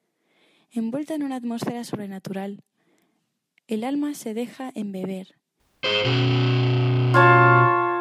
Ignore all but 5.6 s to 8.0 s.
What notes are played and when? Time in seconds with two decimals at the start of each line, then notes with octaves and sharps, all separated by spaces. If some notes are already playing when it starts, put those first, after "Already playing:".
5.84 G#4 C5
6.04 B2 C#4 F#4
7.14 F4 C#5 A5